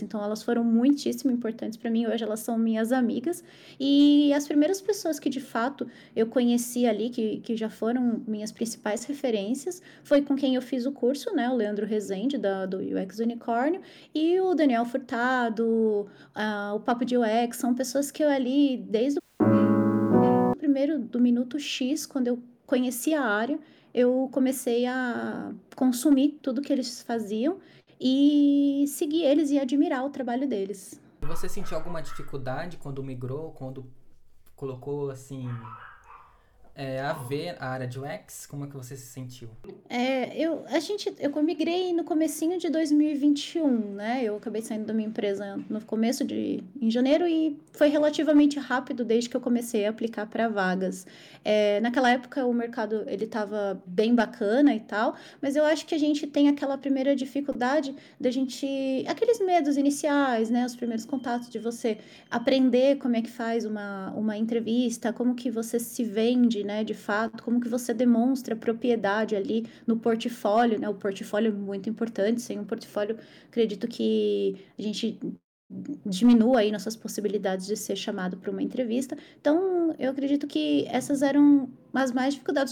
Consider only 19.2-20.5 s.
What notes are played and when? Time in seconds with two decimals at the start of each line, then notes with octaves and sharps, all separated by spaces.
19.40 A2 G#3 C#4
20.10 B2 F#3 B3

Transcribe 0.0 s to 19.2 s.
Então elas foram muitíssimo importantes para mim. Hoje elas são minhas amigas e as primeiras pessoas que de fato eu conheci ali, que, que já foram minhas principais referências, foi com quem eu fiz o curso, né? O Leandro Rezende da, do UX Unicórnio e o Daniel Furtado, uh, o Papo de UX, são pessoas que eu ali desde